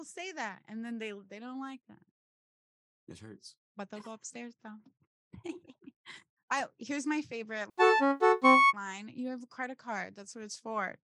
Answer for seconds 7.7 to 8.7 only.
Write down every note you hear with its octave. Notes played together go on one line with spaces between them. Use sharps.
F#4 A4 A5
C#4
F#4 A4
C4 C#6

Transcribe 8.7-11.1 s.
line. You have a credit card. That's what it's for.